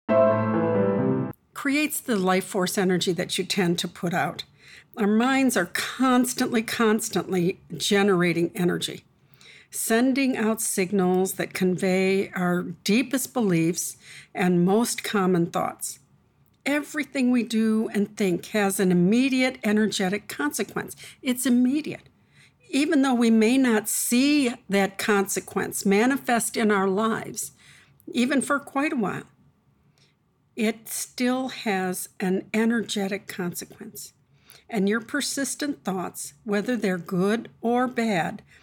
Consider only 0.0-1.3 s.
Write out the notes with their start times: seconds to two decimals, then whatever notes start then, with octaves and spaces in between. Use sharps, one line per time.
0.09 A2 C5 E5
0.31 A2
0.54 E3
0.75 G3
0.98 C3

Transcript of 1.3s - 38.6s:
creates the life force energy that you tend to put out. Our minds are constantly, constantly generating energy, sending out signals that convey our deepest beliefs and most common thoughts. Everything we do and think has an immediate energetic consequence. It's immediate. Even though we may not see that consequence manifest in our lives, even for quite a while, it still has an energetic consequence. And your persistent thoughts, whether they're good or bad,